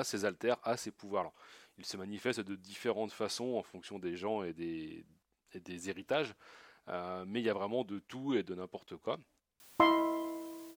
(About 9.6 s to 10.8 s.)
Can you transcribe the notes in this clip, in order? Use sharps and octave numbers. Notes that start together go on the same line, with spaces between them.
E4 D#5 F5 B5 C6 E6